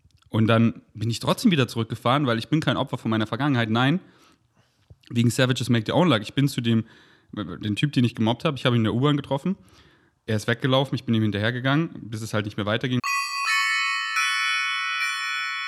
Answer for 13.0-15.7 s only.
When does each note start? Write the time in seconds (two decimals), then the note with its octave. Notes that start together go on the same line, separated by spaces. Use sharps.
13.04 C#6 D6 B6 D#7
13.45 C#6 E6 A6 A#6 C#7
14.16 E6 F#6 B6 D7 D#7
15.01 F#6 A#6 D7